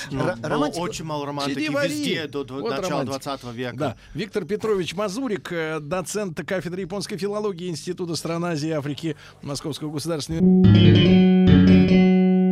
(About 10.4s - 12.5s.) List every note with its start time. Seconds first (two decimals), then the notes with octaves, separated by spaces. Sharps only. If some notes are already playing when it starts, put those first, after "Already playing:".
Already playing: F#3
10.64 G#2
10.74 F3
10.84 D3
10.95 F3
11.05 F#3
11.47 F#2 D3
11.67 F#3
11.88 F#3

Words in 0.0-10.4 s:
Ну, очень мало романтики везде до начала романтика. 20 века. Да. Виктор Петрович Мазурик, э, доцент кафедры японской филологии Института стран Азии и Африки Московского государственного